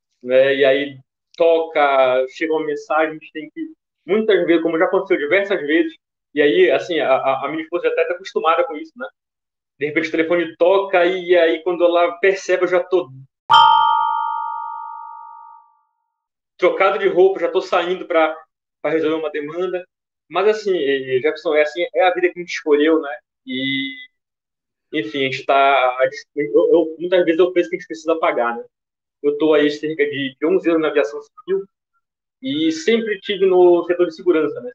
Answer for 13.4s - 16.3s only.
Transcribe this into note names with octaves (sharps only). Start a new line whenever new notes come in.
A5 A#5 D6 D#6 F6 G7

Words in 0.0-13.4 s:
né? E aí toca, chega uma mensagem, a gente tem que, muitas vezes, como já aconteceu diversas vezes, e aí, assim, a, a minha esposa até está acostumada com isso, né? De repente o telefone toca e aí quando ela percebe, eu já tô